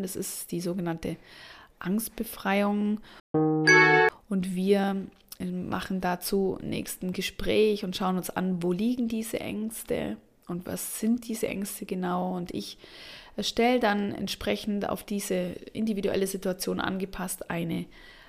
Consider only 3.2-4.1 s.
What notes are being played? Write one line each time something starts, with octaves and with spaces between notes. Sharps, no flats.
D#3
F#4 A4 G#6 C#7